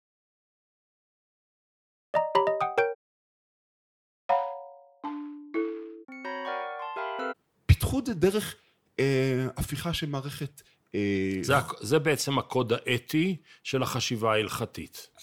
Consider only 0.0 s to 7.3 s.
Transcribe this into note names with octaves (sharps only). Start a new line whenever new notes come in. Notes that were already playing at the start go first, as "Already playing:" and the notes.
D5 D#5 A#5
G4 C#5 A#5 B5
D#5
F#5 G5 D#6
A#4 C#5 G5 G6 D7
C#5 F5 F#5 A#5 B5
D4 A5
E4 A4
C4 C#7
F#4 C#5 A#5 B5 G6 A#6
A#4 D5 F#5 G5 C#6
A5 C6
G4 A#4 E5 F5 G5 B5
C4 A4 B4 F5 E6 F6